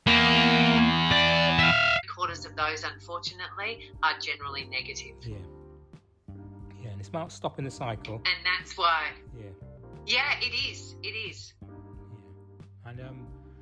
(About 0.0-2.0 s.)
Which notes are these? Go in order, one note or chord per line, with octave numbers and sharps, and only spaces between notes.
E2 A#3
D5
E5 F5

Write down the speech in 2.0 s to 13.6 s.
quarters of those unfortunately are generally negative Yeah. Yeah, and it's about stopping the cycle. and that's why Yeah. yeah it is it is Yeah. And um